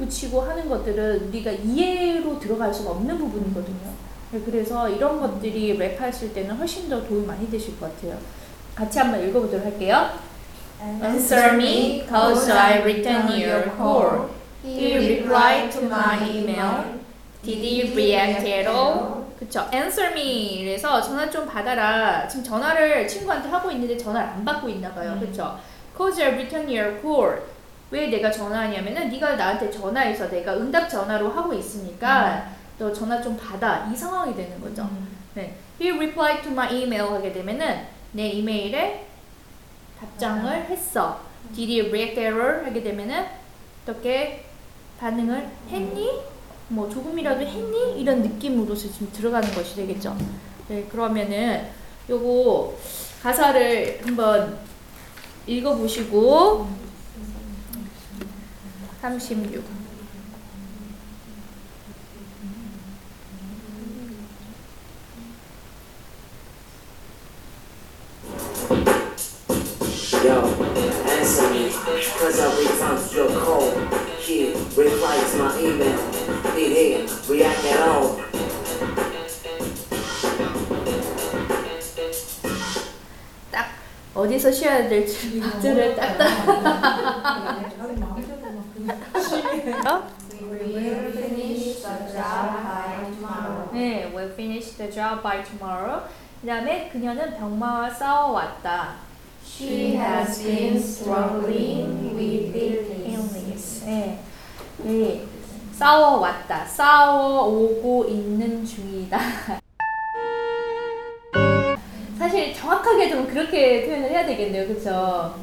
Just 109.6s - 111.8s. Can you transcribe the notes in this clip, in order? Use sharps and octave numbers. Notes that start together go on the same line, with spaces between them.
A5
A#4
G#1 G3 C#4 C#5 F#6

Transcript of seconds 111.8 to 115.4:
사실 정확하게 좀 그렇게 표현을 해야 되겠네요. 그쵸?